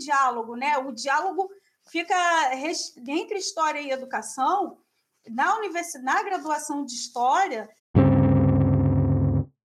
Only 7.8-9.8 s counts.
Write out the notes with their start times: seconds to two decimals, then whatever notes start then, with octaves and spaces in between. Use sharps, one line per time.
7.95 D2 G2 C#3 C4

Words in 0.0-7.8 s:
diálogo. Né? O diálogo fica entre história e educação. Na, universidade, na graduação de história,